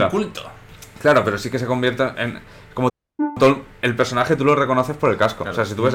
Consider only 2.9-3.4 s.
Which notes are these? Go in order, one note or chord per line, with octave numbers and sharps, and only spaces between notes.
D4